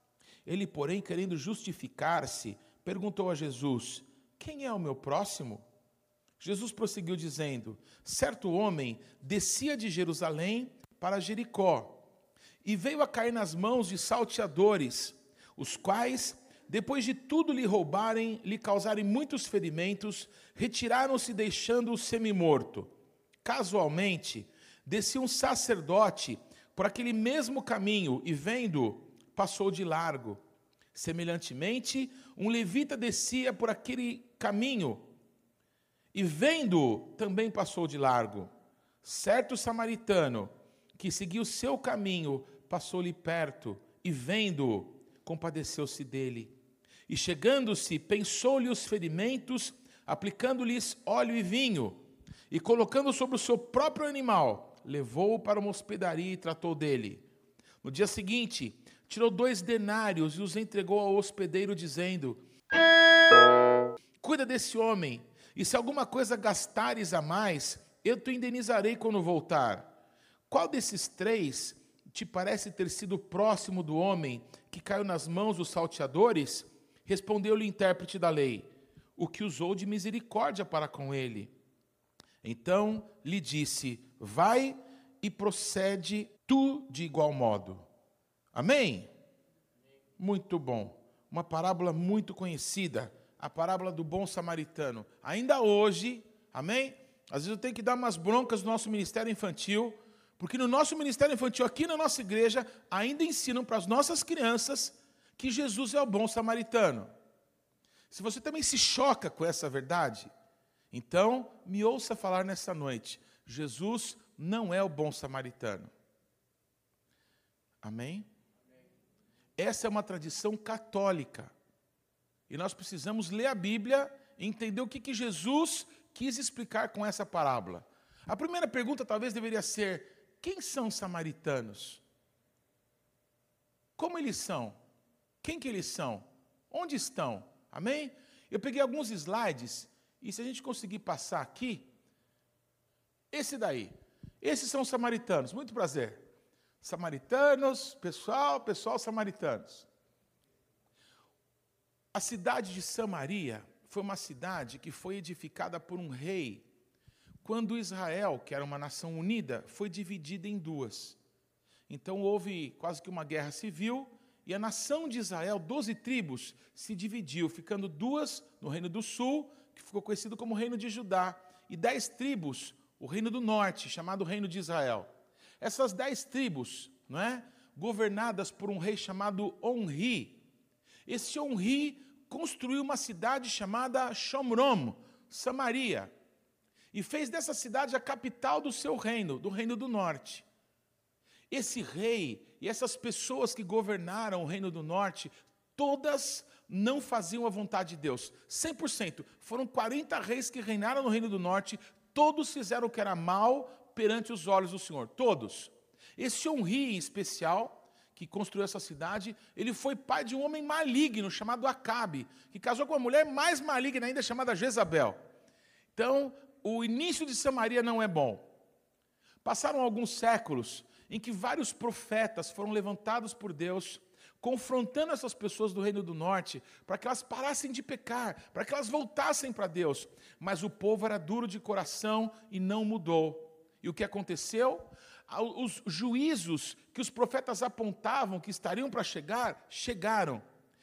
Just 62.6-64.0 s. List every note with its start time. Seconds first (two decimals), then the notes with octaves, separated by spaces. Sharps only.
62.72 E4 G#6
63.31 B2 A#4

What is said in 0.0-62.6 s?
Ele, porém, querendo justificar-se, perguntou a Jesus: Quem é o meu próximo? Jesus prosseguiu dizendo: Certo homem descia de Jerusalém para Jericó e veio a cair nas mãos de salteadores, os quais, depois de tudo lhe roubarem, lhe causarem muitos ferimentos, retiraram-se deixando-o semi-morto. Casualmente, descia um sacerdote por aquele mesmo caminho e, vendo, passou de largo. Semelhantemente, um levita descia por aquele caminho e, vendo, também passou de largo. Certo samaritano, que seguiu seu caminho, passou-lhe perto e, vendo-o, compadeceu-se dele. E chegando-se, pensou-lhe os ferimentos, aplicando-lhes óleo e vinho, e colocando sobre o seu próprio animal, levou-o para uma hospedaria e tratou dele. No dia seguinte, tirou dois denários e os entregou ao hospedeiro, dizendo: